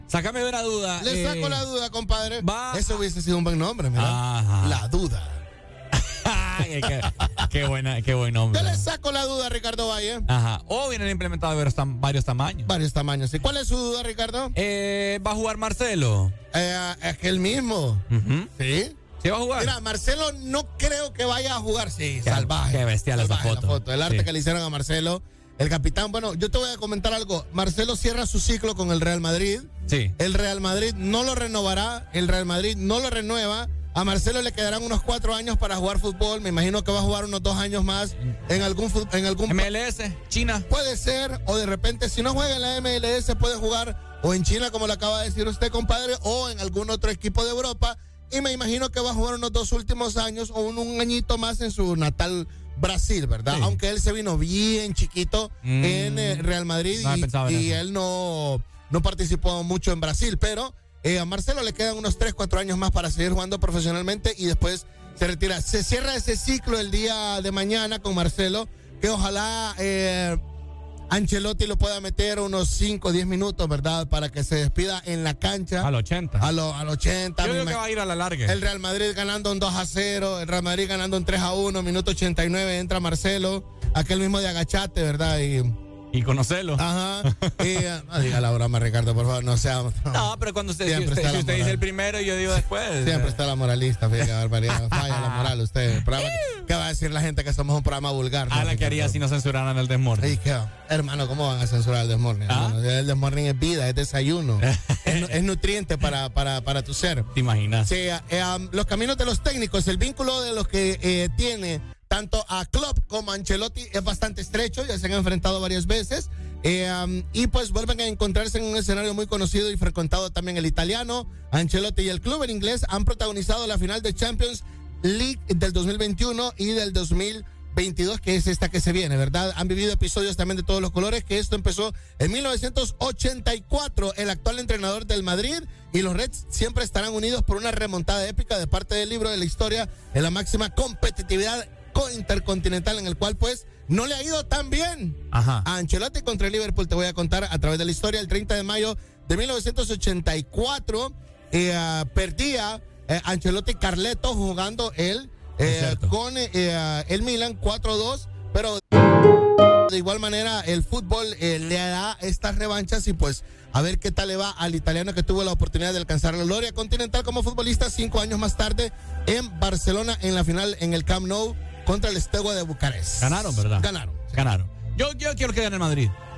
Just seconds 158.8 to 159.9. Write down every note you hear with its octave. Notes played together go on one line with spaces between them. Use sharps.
A#2 D3 E3 G3 C5
G#4
F4 D#5